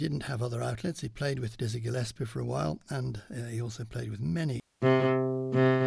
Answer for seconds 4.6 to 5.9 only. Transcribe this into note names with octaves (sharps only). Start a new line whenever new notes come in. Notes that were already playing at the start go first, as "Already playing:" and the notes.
C3
C3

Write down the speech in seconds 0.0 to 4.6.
didn't have other outlets. He played with Dizzy Gillespie for a while, and uh, he also played with many,